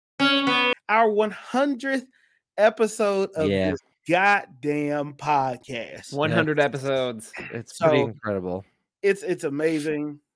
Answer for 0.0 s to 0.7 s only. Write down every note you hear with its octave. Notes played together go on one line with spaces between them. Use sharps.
C#4
B3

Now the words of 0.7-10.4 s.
our 100th episode of Yeah. this goddamn podcast. 100 episodes It's pretty So- incredible. it's it's amazing.